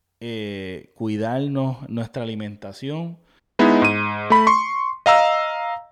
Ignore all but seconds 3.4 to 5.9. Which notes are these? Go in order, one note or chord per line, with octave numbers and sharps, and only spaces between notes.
G#3 B3 D#4 E4
G#2 D#7
A3 B5
C6 C#6
D#5 F5 A#5 E6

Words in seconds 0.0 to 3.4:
eh, cuidarnos nuestra alimentación,